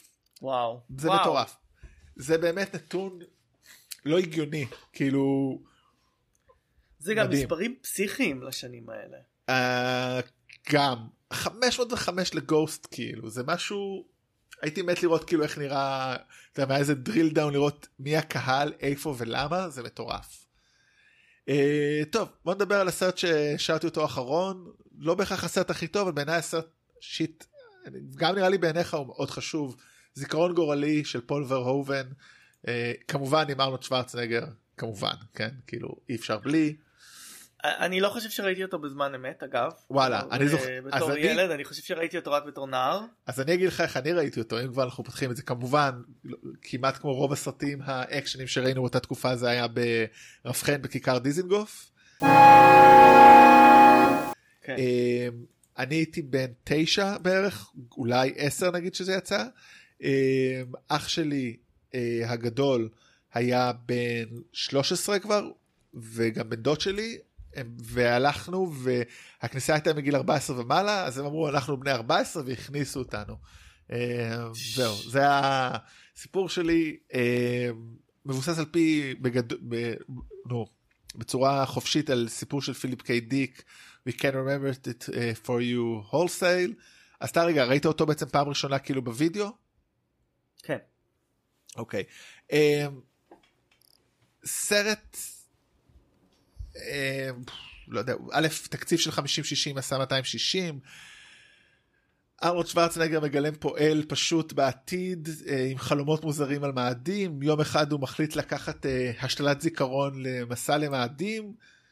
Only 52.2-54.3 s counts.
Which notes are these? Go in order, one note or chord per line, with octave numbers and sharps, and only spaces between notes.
B2 D#3 F3 C#4 G#5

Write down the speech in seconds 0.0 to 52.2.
וואו זה וואו. מטורף. זה באמת נתון לא הגיוני כאילו. זה גם מדהים. מספרים פסיכיים לשנים האלה. Uh, גם 505 לגוסט כאילו זה משהו הייתי מת לראות כאילו איך נראה זה היה איזה דריל דאון לראות מי הקהל איפה ולמה זה מטורף. Uh, טוב בוא נדבר על הסרט ששאלתי אותו אחרון לא בהכרח הסרט הכי טוב אבל בעיניי הסרט shit גם נראה לי בעיניך הוא מאוד חשוב זיכרון גורלי של פול ורהובן אה, כמובן עם ארנולד שוורצנגר כמובן כן כאילו אי אפשר בלי. אני לא חושב שראיתי אותו בזמן אמת אגב. וואלה אני זוכר. בתור ילד אני... אני חושב שראיתי אותו רק בתור נער. אז אני אגיד לך איך אני ראיתי אותו אם כבר אנחנו פותחים את זה כמובן כמעט כמו רוב הסרטים האקשנים שראינו באותה תקופה זה היה ברב חן בכיכר דיזינגוף.